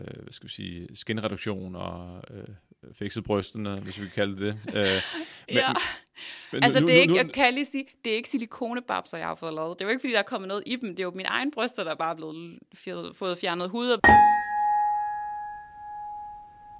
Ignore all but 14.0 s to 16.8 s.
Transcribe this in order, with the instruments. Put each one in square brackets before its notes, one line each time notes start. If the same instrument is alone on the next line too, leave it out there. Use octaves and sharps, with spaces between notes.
[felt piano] G#5 A#6